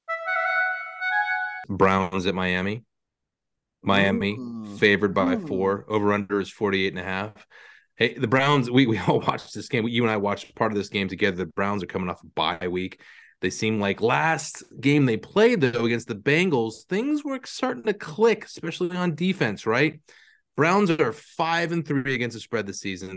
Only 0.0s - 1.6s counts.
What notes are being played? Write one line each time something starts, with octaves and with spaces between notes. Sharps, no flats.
E5
F#5
E5
F#5
F#5
G#5
F#5